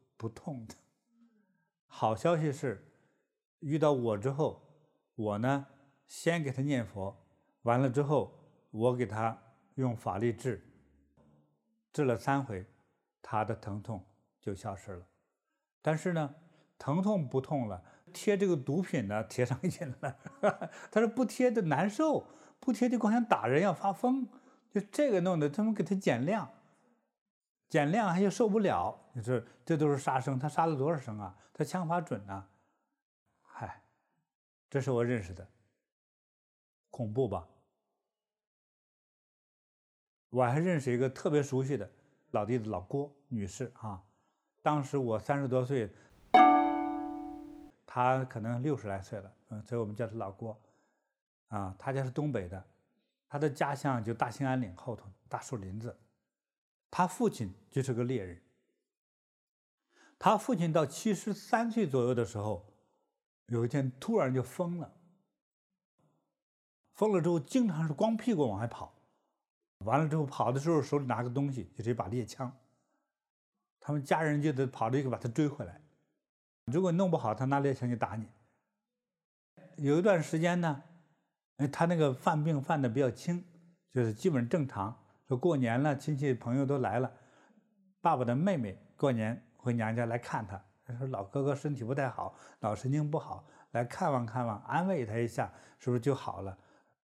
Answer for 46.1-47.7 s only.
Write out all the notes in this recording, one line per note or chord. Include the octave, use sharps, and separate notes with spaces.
D4 E4 F#5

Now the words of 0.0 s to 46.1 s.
不痛的。好消息是，遇到我之后，我呢先给他念佛，完了之后我给他用法力治，治了三回，他的疼痛就消失了。但是呢，疼痛不痛了，贴这个毒品呢贴上瘾了。他说不贴的难受，不贴就光想打人要发疯。就这个弄的，他们给他减量，减量他又受不了。你说这都是杀生，他杀了多少生啊？他枪法准呐，嗨，这是我认识的，恐怖吧？我还认识一个特别熟悉的老弟子老郭女士啊，当时我三十多岁，